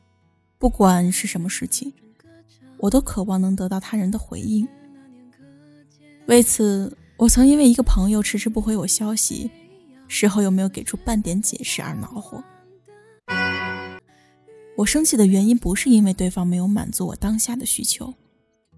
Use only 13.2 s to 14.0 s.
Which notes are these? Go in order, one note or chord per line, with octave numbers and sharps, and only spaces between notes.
F#2 F#3 B4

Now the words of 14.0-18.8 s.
我生气的原因不是因为对方没有满足我当下的需求，